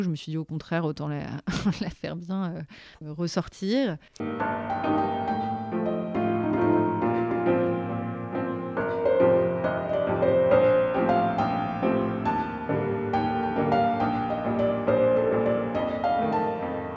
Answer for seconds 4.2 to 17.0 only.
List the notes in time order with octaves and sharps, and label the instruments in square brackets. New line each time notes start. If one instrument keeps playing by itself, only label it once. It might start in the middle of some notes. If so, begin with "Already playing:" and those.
Already playing: [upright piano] G2 D#3 A#3 D#4
[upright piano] G1 [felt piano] A5
[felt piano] G5
[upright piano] G2 D#3 A#3 D#4
[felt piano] G5
[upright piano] A2 [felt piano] G5
[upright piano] F3 A3
[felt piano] D#5
[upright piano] A2 [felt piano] F4
[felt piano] D#4
F4
[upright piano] F3 A3 [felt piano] D#4
[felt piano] D#4
[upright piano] A#2 [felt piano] F4
[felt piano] F4
[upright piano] F3 C4
A#2
F3 C4
[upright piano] G1 [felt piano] A#4
[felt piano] C5
[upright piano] F2 C3 F3
[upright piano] G1 [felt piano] D#5
[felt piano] D#5
D5
[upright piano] F2 C3 F3
[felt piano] C5
[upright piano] A#1 [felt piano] C5
[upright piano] A2 F3 C4 G4
[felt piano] F5
[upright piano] A#1 [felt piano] G5
[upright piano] A2 F3 C4 G4
[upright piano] D#2 [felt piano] A5
[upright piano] D3 G3 A#3
[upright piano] D#2 [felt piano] G5
[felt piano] G5
[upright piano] D3 G3 A#3
[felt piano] F5
[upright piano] A#1 [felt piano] G5
[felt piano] D#5
[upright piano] A#2 G3
[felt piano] D5
[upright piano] A#1 [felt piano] C5
[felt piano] A4
[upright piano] A#2 G3
[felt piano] D5
[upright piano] F2 [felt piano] D#5
[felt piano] F5
[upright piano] D#3 A3
[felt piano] A5
[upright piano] F2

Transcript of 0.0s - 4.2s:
Je me suis dit, au contraire, autant la, la faire bien ressortir.